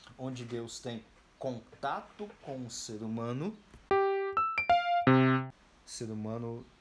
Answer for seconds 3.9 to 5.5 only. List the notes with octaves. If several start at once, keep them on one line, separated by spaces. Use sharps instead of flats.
G4
E6
D7
F5
C3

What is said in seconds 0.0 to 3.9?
onde Deus tem contato com o ser humano,